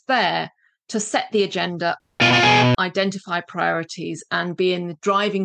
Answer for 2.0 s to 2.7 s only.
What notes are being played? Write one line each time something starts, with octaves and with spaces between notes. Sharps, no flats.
B2 F4
F4
B2 G#4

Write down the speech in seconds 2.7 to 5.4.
identify priorities, and be in the driving